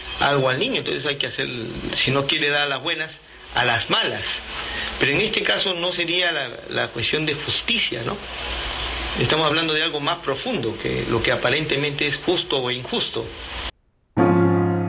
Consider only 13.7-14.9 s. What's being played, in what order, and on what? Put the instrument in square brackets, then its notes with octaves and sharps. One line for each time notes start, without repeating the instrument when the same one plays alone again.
[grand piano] G#2 F3 C#4 F4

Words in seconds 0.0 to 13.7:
algo al niño, entonces hay que hacer, si no quiere dar a las buenas, a las malas. Pero en este caso no sería la, cuestión de justicia, ¿no? Estamos hablando de algo más profundo que lo que aparentemente es justo o injusto.